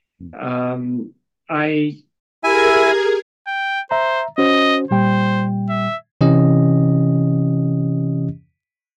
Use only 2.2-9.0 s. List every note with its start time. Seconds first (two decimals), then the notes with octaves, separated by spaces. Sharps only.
2.44 E4 G4 G#4 A#4 E5 G#5 G#6
3.47 G5
3.91 C5 E5 A#5
4.38 C#4 F#4 C5 D#5
4.91 A#2 G3 C5 G5
5.69 E5
6.21 C3 E3 C#4 G4 D#5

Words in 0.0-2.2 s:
Um, I